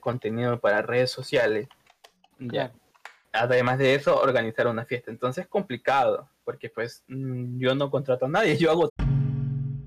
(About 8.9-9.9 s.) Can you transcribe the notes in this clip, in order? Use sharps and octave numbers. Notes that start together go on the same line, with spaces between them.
A#1 C#3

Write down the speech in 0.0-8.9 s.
contenido para redes sociales. Ya. Además de eso, organizar una fiesta. Entonces es complicado porque pues mm, yo no contrato a nadie, yo hago